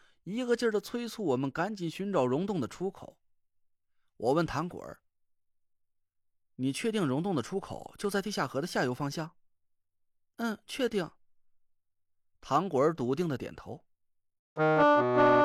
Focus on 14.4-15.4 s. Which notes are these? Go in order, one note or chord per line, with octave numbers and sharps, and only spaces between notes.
D#3
D4
B2
D4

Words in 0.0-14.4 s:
一个劲儿的催促我们赶紧寻找溶洞的出口。我问糖果儿：“你确定溶洞的出口就在地下河的下游方向？”“嗯，确定。”糖果儿笃定的点头。